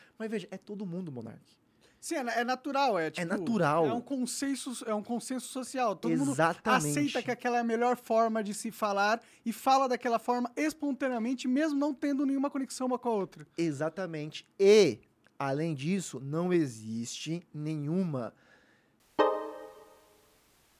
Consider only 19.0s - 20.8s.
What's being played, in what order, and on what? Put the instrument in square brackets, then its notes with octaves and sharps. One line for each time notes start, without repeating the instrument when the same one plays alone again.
[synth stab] D#4 G#4 A4 C5 D5 D#5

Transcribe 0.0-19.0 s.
Mas veja, é todo mundo, Monark. Sim, é, é natural, é, é tipo, É natural. É um consenso, é um consenso social. Todo Exatamente. mundo aceita que aquela é a melhor forma de se falar e fala daquela forma espontaneamente, mesmo não tendo nenhuma conexão uma com a outra. Exatamente. E, além disso, não existe nenhuma